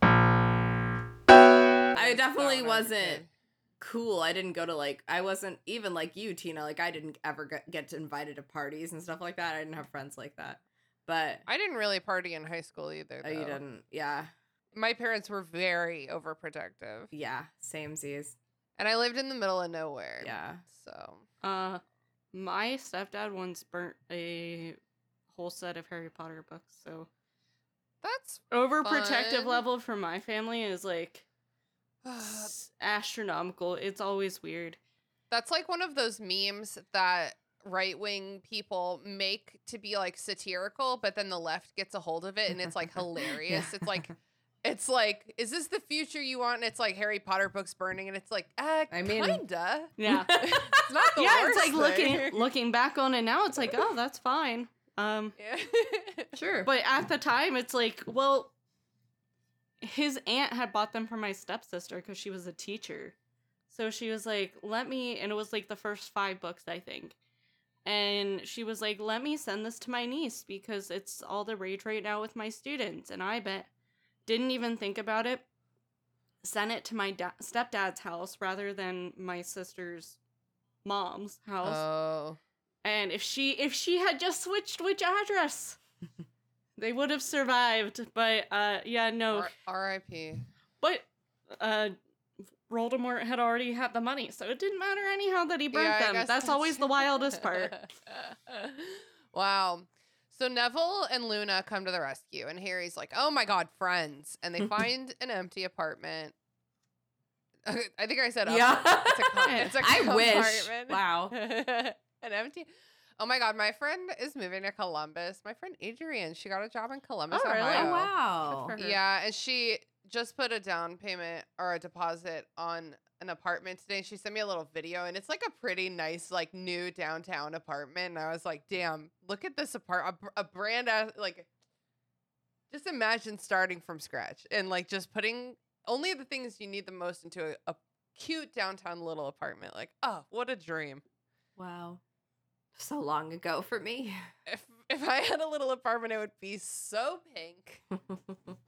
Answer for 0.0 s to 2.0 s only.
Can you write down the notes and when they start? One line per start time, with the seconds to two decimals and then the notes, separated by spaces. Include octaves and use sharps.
0.02 A#1
1.28 B3 F#4 C#5 E5 G5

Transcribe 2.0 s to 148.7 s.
I definitely wasn't cool. I didn't go to like I wasn't even like you, Tina. Like I didn't ever get, get invited to parties and stuff like that. I didn't have friends like that. But I didn't really party in high school either. oh, you didn't. Yeah. My parents were very overprotective, Yeah. Same Z's. and I lived in the middle of nowhere. Yeah. So Uh, my stepdad once burnt a whole set of Harry Potter books. So that's overprotective Fun. level for my family is like astronomical. It's always weird. that's like one of those memes that right wing people make to be like satirical, but then the left gets a hold of it and it's like hilarious. It's like. It's like, is this the future you want? And it's like Harry Potter books burning, and it's like, uh, I mean- kinda. Yeah, It's not the yeah. It's like thing. looking looking back on it now. It's like, oh, that's fine. Um, Yeah. Sure. but at the time, it's like, well, his aunt had bought them for my stepsister because she was a teacher. So she was like, let me, and it was like the first five books, I think. And she was like, let me send this to my niece because it's all the rage right now with my students. And I bet, didn't even think about it, sent it to my da- stepdad's house rather than my sister's mom's house. oh. And if she if she had just switched which address, they would have survived. But uh yeah, no. R.I.P. but uh Voldemort had already had the money, so it didn't matter anyhow that he burnt Yeah, them. guess That's, always the wildest part. wow. So Neville and Luna come to the rescue, and Harry's like, "Oh my god, friends!" And they find an empty apartment. I think I said, up. Yeah. it's a, com- it's a I wish. compartment. Wow. An empty. Oh my god, my friend is moving to Columbus. My friend Adrian, she got a job in Columbus, Oh, really? Ohio. Oh wow. Good for her. Yeah, and she just put a down payment or a deposit on an apartment today. She sent me a little video, and it's like a pretty nice, like new downtown apartment. And I was like, "Damn, look at this apartment! A, a brand ass like." Just imagine starting from scratch and like just putting only the things you need the most into a, a cute downtown little apartment. Like, oh, what a dream! Wow. So long ago for me. If if I had a little apartment, it would be so pink.